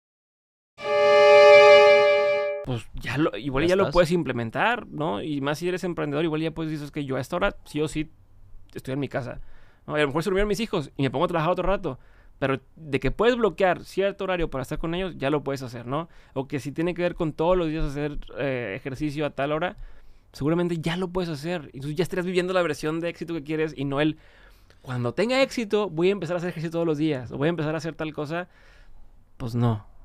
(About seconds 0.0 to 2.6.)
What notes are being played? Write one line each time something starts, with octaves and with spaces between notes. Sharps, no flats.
G#4 D5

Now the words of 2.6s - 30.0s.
pues ya lo, igual Ya ya, lo puedes implementar, ¿no? Y más si eres emprendedor, igual ya puedes decir, es que yo a esta hora sí o sí estoy en mi casa. ¿no? A lo mejor se durmieron mis hijos y me pongo a trabajar otro rato. Pero de que puedes bloquear cierto horario para estar con ellos, ya lo puedes hacer, ¿no? O que si tiene que ver con todos los días hacer eh, ejercicio a tal hora, seguramente ya lo puedes hacer. Y tú ya estarías viviendo la versión de éxito que quieres y no el, cuando tenga éxito, voy a empezar a hacer ejercicio todos los días. O voy a empezar a hacer tal cosa. Pues no,